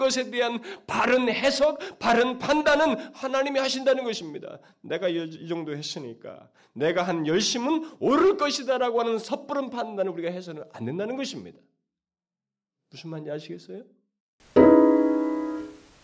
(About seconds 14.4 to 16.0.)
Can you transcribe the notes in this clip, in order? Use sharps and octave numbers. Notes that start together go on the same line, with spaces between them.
C#4 D#4 E4 G#4 B4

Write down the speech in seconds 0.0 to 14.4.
것에 대한 바른 해석, 바른 판단은 하나님이 하신다는 것입니다. 내가 이 정도 했으니까 내가 한 열심은 옳을 것이다라고 하는 섣부른 판단을 우리가 해서는 안 된다는 것입니다. 무슨 말인지 아시겠어요?